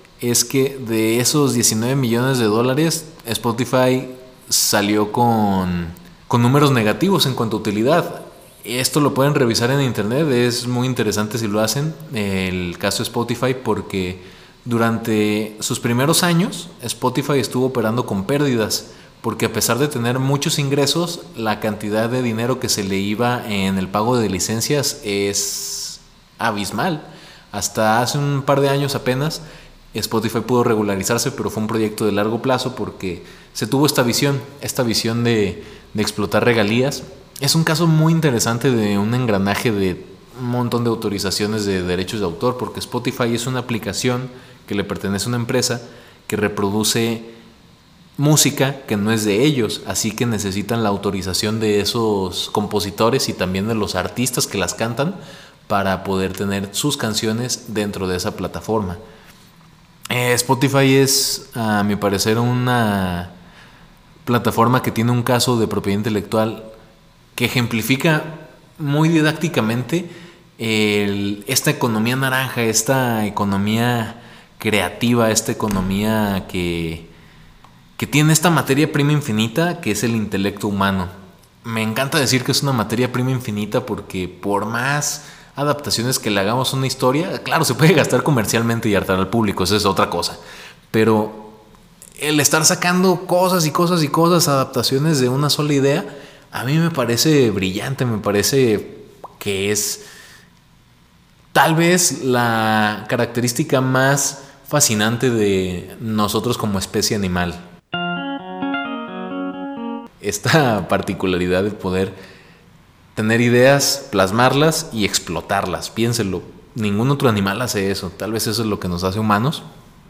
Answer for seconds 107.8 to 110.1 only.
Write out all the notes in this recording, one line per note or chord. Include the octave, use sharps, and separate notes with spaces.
F3 F5
C#4
F#3
C#4
F5
A#3 D#5
F#3
C#4
C#4
A#3